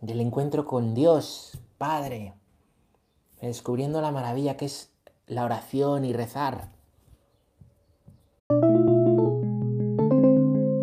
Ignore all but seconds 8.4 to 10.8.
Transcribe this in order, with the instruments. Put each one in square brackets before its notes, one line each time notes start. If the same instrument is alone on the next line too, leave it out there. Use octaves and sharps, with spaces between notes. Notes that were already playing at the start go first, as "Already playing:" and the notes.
[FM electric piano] B2 D4 D5
E4 E5
A3
F4
B2 F4
A3 F4
A4
B2 G#4
G#3
B2
G#3
D3 A3 A4
C4 C5
G#3
C4 C5
D3
G#3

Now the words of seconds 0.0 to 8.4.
del encuentro con Dios, Padre, redescubriendo la maravilla que es la oración y rezar.